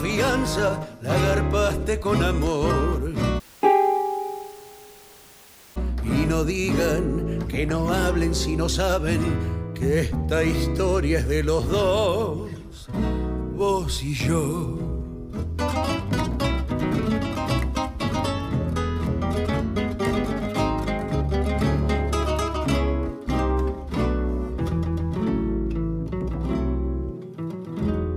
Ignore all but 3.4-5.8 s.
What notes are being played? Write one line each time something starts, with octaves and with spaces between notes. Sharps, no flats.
G4 G#4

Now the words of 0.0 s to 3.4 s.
fianza la garpaste con amor.